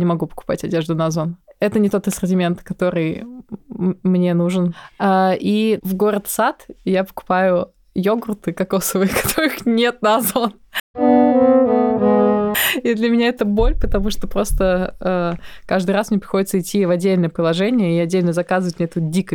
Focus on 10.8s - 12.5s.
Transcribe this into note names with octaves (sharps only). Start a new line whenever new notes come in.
B3 D4
C4
A3 B3
G#3 B3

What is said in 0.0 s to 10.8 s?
не могу покупать одежду на Озон. Это не тот ассортимент, который мне нужен. А, и в город Сад я покупаю йогурты кокосовые, которых нет на Озон.